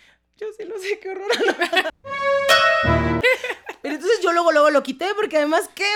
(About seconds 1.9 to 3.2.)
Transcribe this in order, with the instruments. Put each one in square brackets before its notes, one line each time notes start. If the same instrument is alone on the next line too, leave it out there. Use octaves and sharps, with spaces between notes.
[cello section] C#5
[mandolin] D#5 E5 F#6
[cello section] D#2 A#2 E4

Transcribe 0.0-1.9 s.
Yo sí lo sé, qué horror.